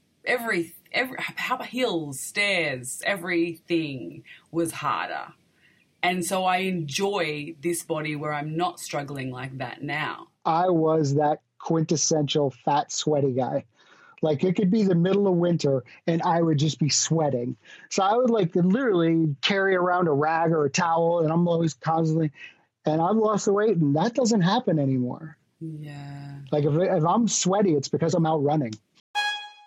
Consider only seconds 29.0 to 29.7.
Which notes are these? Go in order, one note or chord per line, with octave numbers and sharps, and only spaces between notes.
G#5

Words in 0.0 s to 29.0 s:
every every hills, stairs, everything was harder. And so I enjoy this body where I'm not struggling like that now. I was that quintessential fat, sweaty guy. Like it could be the middle of winter and I would just be sweating. So I would like literally carry around a rag or a towel and I'm always constantly, and I've lost the weight and that doesn't happen anymore. Yeah. Like if, if I'm sweaty, it's because I'm out running.